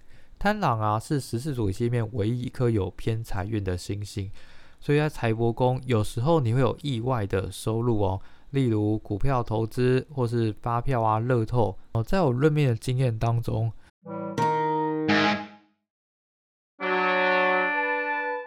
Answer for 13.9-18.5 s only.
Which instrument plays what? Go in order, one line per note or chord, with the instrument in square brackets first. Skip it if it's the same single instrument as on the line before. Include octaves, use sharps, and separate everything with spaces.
[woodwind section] A2 E3 G3
[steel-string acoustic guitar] D#3 D#4 [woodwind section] A#5
[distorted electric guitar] G#2 [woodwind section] D#5 E5 G#5
[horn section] F#3 [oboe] D4
[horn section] B4 A5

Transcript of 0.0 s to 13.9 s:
贪狼啊，是十四主星面唯一一颗有偏财运的星星，所以在财帛宫有时候你会有意外的收入哦，例如股票投资或是发票啊、乐透哦，在我论命的经验当中。